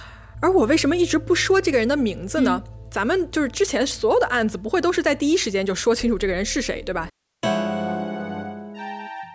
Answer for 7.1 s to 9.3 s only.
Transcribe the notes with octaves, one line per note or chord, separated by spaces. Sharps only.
G2 F3 G#3 E4 C5 C#5 F#5
G5 A5 A#5